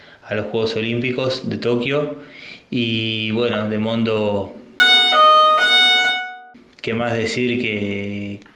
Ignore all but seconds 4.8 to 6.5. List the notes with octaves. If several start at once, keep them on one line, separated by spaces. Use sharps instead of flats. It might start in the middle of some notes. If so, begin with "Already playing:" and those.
Already playing: F#5
D#5
F#5